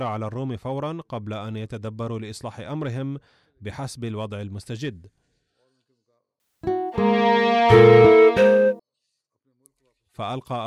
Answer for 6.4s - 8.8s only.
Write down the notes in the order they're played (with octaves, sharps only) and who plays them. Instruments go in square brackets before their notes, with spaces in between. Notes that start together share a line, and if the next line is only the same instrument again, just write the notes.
[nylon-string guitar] E4 F#4
[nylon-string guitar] G#3 [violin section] A#3
[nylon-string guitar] A#2 G#3 F4 [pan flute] A4
[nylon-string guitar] E4
[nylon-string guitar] G#3 [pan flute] C5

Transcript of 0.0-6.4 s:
على الروم فورا قبل أن يتدبروا لإصلاح أمرهم بحسب الوضع المستجد.